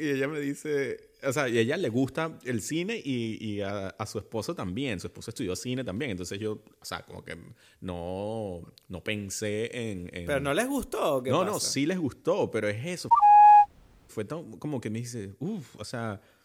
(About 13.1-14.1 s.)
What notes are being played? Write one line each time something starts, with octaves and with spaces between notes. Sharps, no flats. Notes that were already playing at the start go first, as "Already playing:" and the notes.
A#5
D6
G#5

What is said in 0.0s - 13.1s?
Y, ella me dice, o sea, y a ella le gusta el cine y, y a, su esposo también. Su esposo estudió cine también. Entonces yo, o sea, como que no, no pensé en, ¿Pero no les gustó? no, no, sí les gustó, pero es eso.